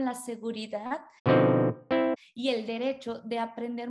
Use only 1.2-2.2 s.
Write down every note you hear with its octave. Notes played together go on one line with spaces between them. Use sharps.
B2 D3 F3 C4 D#4
C4 E4